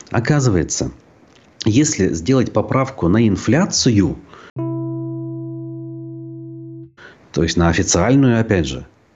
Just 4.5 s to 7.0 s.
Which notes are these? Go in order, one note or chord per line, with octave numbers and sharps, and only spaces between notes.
C3 E4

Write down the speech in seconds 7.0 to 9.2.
то есть на официальную, опять же,